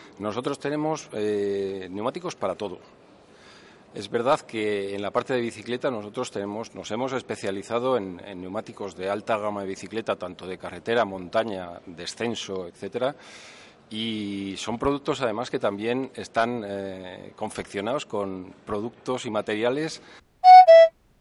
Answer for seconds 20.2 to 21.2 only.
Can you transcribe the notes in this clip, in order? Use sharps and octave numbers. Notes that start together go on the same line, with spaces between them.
F#5
E5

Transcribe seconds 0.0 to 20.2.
Nosotros tenemos eh, neumáticos para todo. Es verdad que en la parte de bicicleta nosotros tenemos, nos hemos especializado en, neumáticos de alta gama de bicicleta, tanto de carretera, montaña, descenso, etcétera. Y son productos además que también están eh, confeccionados con productos y materiales